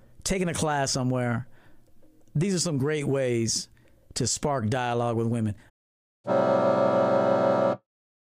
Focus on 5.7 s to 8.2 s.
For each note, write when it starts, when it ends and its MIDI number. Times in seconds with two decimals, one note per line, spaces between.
6.27 7.73 45
6.27 7.73 48
6.27 7.73 54
6.27 7.73 55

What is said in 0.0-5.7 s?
taking a class somewhere. These are some great ways to spark dialogue with women.